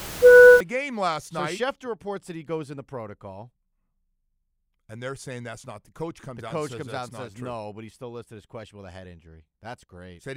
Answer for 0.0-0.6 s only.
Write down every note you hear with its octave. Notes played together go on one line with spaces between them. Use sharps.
B4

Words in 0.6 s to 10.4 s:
a game last so night, Schefter reports that he goes in the protocol. And they're saying that's not the coach comes The out coach and says comes out and says true. no, but he's still listed as questionable with a head injury. That's great. Said